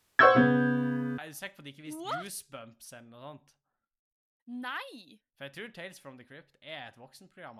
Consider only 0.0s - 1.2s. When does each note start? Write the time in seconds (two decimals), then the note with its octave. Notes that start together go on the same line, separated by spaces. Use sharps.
0.19 C5 F#5 C#6 E6 G6 G#6
0.35 C#3 B3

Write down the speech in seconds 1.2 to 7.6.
Er du sikker på at de ikke visste? Goosebumps eller noe sånt? Nei! For jeg tror Tales from the Crypt er et voksenprogram.